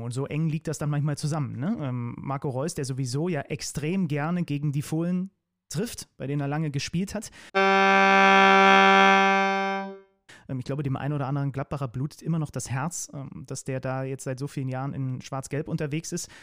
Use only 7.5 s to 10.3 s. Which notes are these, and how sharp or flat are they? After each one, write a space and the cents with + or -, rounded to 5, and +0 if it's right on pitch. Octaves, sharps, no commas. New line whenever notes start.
G3 -15